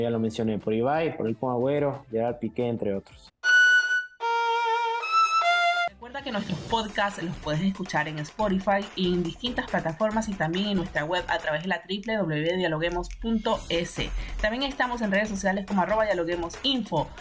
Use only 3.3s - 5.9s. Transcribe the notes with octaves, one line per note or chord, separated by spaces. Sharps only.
F#6
A#4
E6
F5